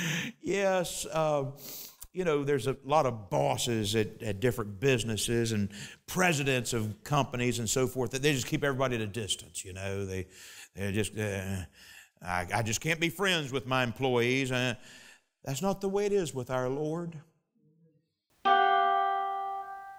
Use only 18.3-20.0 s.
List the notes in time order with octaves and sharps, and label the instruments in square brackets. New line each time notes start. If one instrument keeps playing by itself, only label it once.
[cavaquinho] G4 F5 F#5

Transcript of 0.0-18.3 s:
Yes. Uh, you know, there's a lot of bosses at, at, different businesses and presidents of companies and so forth that they just keep everybody at a distance. You know, they they just uh, I, I, just can't be friends with my employees. Uh, that's not the way it is with our Lord.